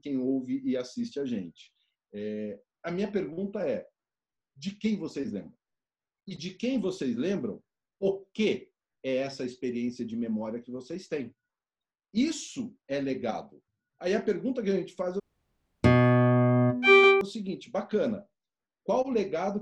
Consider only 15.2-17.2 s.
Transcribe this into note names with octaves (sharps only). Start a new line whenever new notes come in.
B2
G4 G5